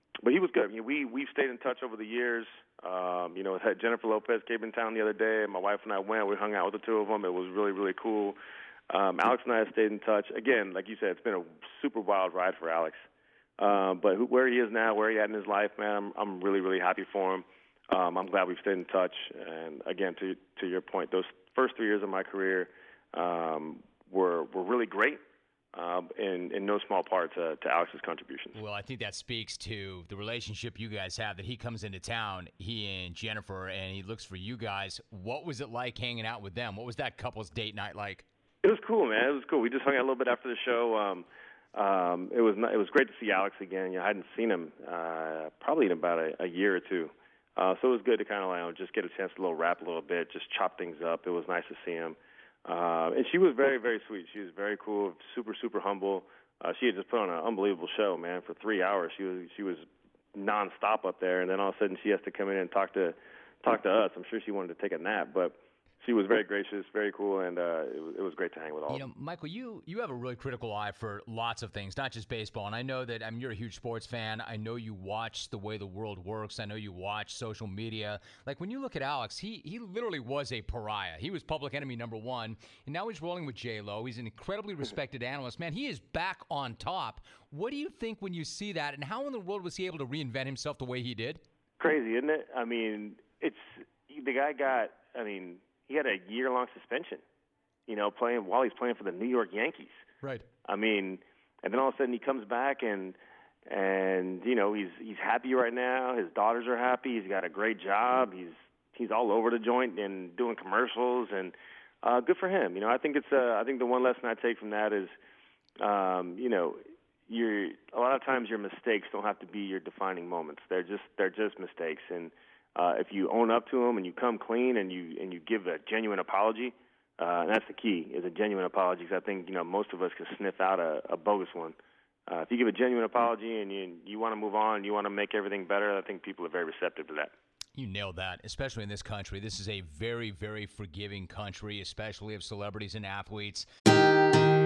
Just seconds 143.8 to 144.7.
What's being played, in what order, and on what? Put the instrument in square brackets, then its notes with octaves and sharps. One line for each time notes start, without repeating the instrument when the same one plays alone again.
[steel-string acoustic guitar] D#3 G4
D#3